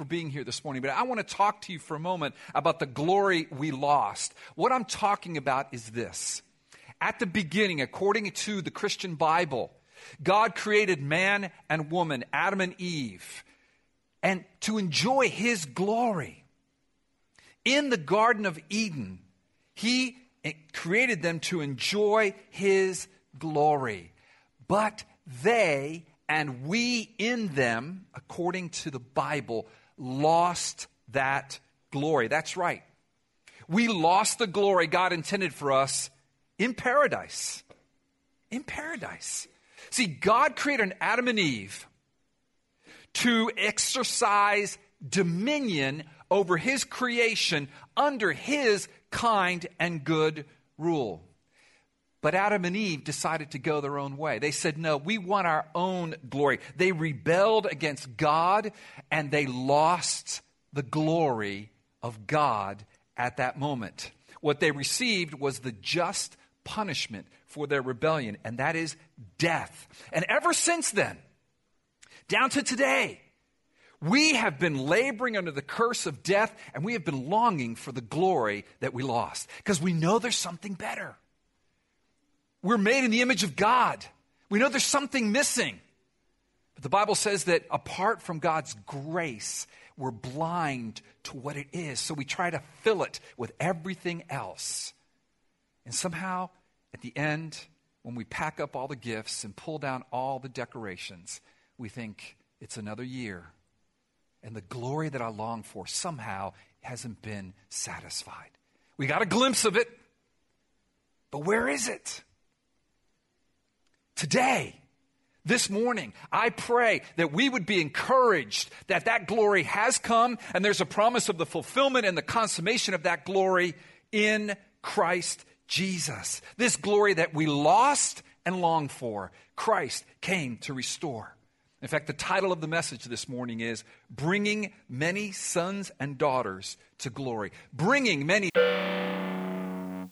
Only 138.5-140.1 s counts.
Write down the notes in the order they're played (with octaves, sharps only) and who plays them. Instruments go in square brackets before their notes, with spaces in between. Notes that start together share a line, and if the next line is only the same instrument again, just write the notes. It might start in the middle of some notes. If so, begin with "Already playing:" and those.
[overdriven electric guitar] F#2 D5 [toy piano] B4 C#5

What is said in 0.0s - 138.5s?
being here this morning, but I want to talk to you for a moment about the glory we lost. What I'm talking about is this. At the beginning, according to the Christian Bible, God created man and woman, Adam and Eve and to enjoy His glory. In the Garden of Eden, He created them to enjoy His glory. But they and we in them, according to the Bible, lost that glory. That's right. We lost the glory God intended for us in paradise. In paradise. See, God created Adam and Eve to exercise dominion over his creation under his kind and good rule. But Adam and Eve decided to go their own way. They said, no, we want our own glory. They rebelled against God and they lost the glory of God at that moment. What they received was the just punishment for their rebellion, and that is death. And ever since then, down to today. We have been laboring under the curse of death and we have been longing for the glory that we lost because we know there's something better. We're made in the image of God. We know there's something missing. But the Bible says that apart from God's grace, we're blind to what it is. So we try to fill it with everything else. And somehow, at the end, when we pack up all the gifts and pull down all the decorations, we think it's another year. And the glory that I long for somehow hasn't been satisfied. We got a glimpse of it, but where is it? today, this morning, I pray that we would be encouraged that that glory has come and there's a promise of the fulfillment and the consummation of that glory in Christ Jesus. This glory that we lost and longed for, Christ came to restore. In fact, the title of the message this morning is Bringing Many Sons and Daughters to Glory. Bringing many